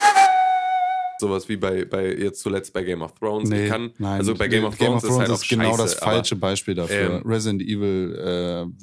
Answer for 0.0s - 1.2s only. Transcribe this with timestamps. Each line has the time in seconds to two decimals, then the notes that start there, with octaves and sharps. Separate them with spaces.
0.02 G#5
0.14 G5
0.26 F#5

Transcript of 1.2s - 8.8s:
sowas wie bei, bei jetzt zuletzt bei Game of Thrones. ich kann, also bei Game of Thrones, ist halt auch genau scheiße, das falsche Beispiel dafür. ähm, Resident Evil äh,